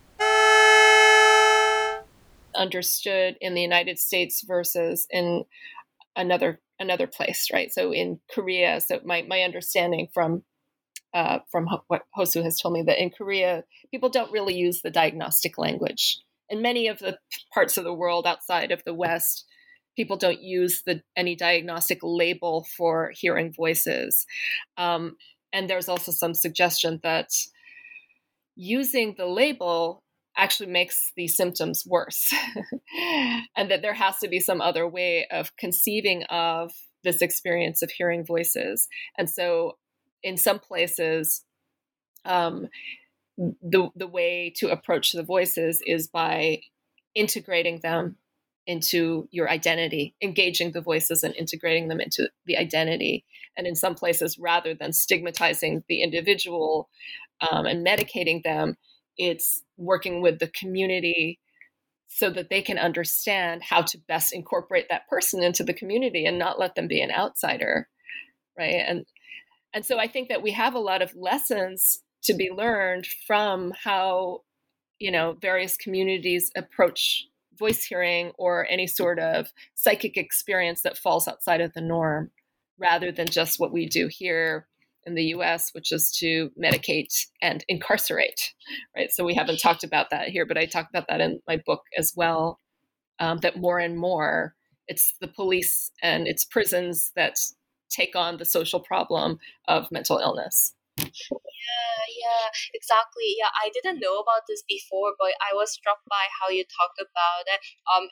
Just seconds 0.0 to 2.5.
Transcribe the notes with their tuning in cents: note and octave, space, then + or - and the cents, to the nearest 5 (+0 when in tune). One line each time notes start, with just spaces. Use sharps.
A4 -30 E5 +0 G5 +0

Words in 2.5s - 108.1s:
understood in the United States versus in another another place, right? So in Korea, so my my understanding from uh, from what Hosu has told me that in Korea, people don't really use the diagnostic language in many of the parts of the world outside of the West, people don't use the any diagnostic label for hearing voices. Um, and there's also some suggestion that using the label actually makes the symptoms worse, and that there has to be some other way of conceiving of this experience of hearing voices. And so, in some places, um, the the way to approach the voices is by integrating them into your identity, engaging the voices and integrating them into the identity. And in some places, rather than stigmatizing the individual um, and medicating them, it's working with the community so that they can understand how to best incorporate that person into the community and not let them be an outsider, right? And and so I think that we have a lot of lessons to be learned from how you know various communities approach voice hearing or any sort of psychic experience that falls outside of the norm rather than just what we do here in the US which is to medicate and incarcerate right? So we haven't talked about that here but I talk about that in my book as well um, that more and more it's the police and it's prisons that take on the social problem of mental illness yeah, yeah, exactly. Yeah, I didn't know about this before, but I was struck by how you talked about it. Um,